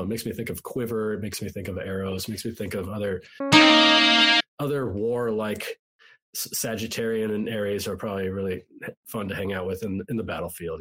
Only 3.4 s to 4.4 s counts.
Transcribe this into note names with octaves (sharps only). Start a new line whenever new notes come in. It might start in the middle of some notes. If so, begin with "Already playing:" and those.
Already playing: C#4
A#3 D#4
C4
A#3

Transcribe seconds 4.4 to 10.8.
other war like Sagittarian and Aries are probably really fun to hang out with in in the battlefield.